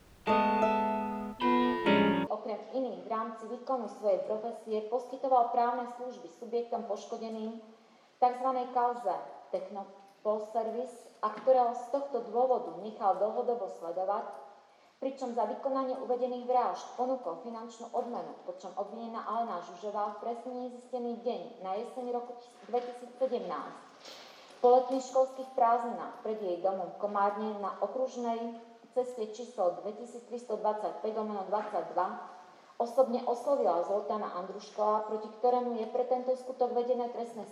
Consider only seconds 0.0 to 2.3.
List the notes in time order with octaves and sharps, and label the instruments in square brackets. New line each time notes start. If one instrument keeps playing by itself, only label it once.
[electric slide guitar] G#3 B3 [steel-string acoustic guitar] A3 D#5 [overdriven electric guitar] A5
[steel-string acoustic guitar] E5
[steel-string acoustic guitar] F3 [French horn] B3 [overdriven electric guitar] A4 B5
[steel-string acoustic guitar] A2 D4 A#5 [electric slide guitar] F3 G3 C#4 [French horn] G#3